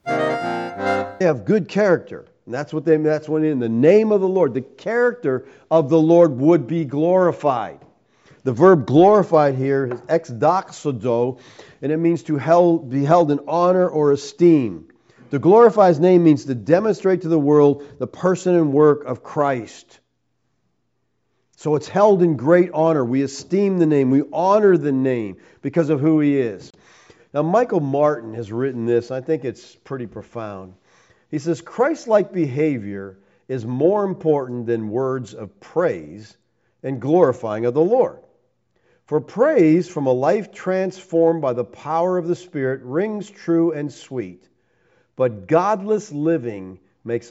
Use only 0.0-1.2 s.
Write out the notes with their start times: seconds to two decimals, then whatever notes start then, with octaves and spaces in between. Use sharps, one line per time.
0.06 C3 D#3 A#3 F5
0.18 D#5
0.29 F5
0.40 A#2 F3 C4
0.74 G2 G3 C4
0.85 F5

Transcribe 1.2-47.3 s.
have good character. And that's what they that's when in the name of the Lord, the character of the Lord would be glorified. The verb glorified here is endoxazo, and it means to held, be held in honor or esteem. To glorify his name means to demonstrate to the world the person and work of Christ. So it's held in great honor. We esteem the name, we honor the name because of who he is. Now, Michael Martin has written this. I think it's pretty profound. He says, Christ like behavior is more important than words of praise and glorifying of the Lord. For praise from a life transformed by the power of the Spirit rings true and sweet but godless living makes